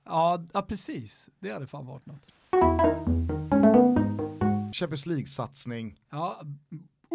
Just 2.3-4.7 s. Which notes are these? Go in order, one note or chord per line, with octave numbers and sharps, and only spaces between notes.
F#4
E2 E4
E4
D#3 D#4
E2
D#3
G#2 C#4
A3
D#3 B3
G#2 D#4
D#3
G#2 F#4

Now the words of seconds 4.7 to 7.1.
Champions League-satsning. Ja,